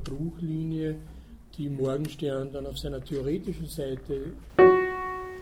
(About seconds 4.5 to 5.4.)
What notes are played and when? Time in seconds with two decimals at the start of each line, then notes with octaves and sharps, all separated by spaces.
4.59 F#4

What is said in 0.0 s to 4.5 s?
Bruchlinie, die Morgenstern dann auf seiner theoretischen Seite